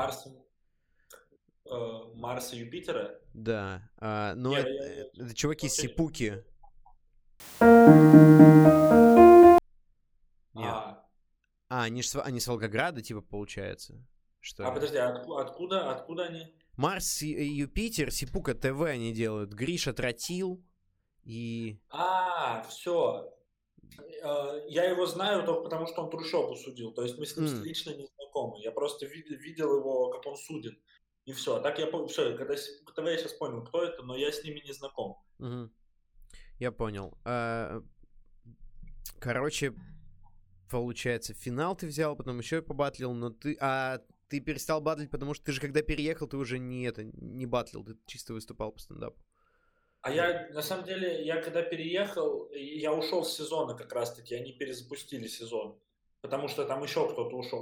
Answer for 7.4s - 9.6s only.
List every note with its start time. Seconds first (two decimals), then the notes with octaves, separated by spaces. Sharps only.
7.61 A#3
7.87 D#3
8.13 D#3
8.39 D#3
8.65 D#4
8.91 A#3
9.17 F4
9.43 F4